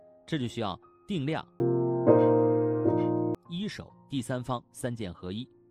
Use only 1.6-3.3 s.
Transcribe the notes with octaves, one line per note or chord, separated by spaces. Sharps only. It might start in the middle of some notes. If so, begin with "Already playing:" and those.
Already playing: C3 F3 A#3 F4
A#2 A#3 D#4 C5 D#5
A#2 F3 D#4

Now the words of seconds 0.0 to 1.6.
这就需要定量。